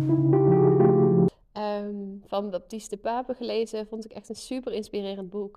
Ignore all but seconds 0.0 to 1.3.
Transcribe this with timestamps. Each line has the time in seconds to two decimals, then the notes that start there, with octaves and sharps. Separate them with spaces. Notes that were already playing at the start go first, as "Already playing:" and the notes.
Already playing: C#3 D#4
0.09 E4
0.17 C#3
0.33 F4 G4
0.48 F3 G4
0.56 F#4 G#4
0.72 F#4
0.79 A3 F4 G4
1.11 F3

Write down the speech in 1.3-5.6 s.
Um, van Baptiste de Pape gelezen. Vond ik echt een super inspirerend boek.